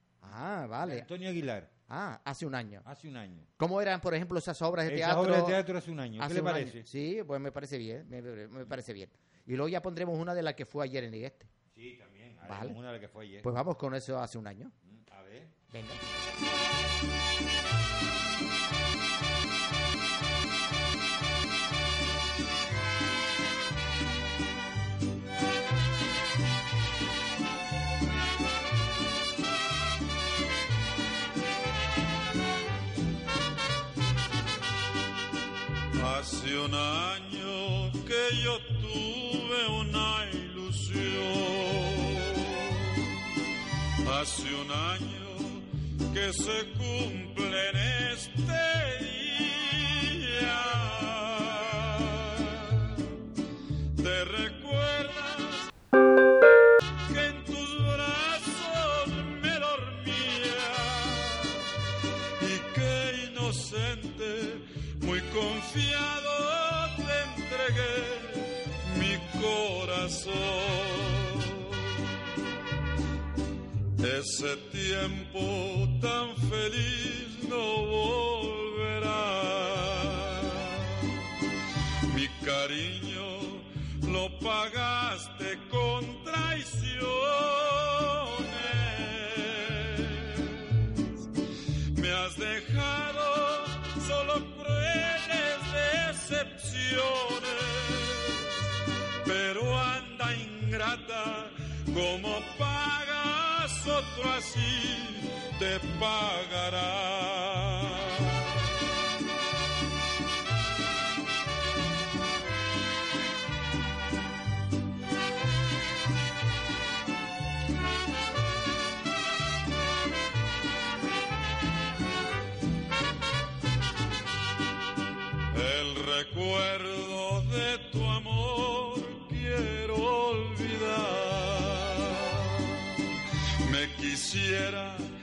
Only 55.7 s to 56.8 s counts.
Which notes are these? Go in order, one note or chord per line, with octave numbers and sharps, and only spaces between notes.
C4 G4 C5
C5
A#4 D5